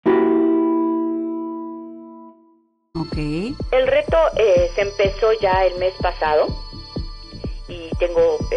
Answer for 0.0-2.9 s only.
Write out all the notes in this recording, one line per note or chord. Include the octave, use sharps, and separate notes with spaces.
A#3 E4 F#4 G4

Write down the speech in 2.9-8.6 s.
Okay. El reto eh, se empezó ya el mes pasado y tengo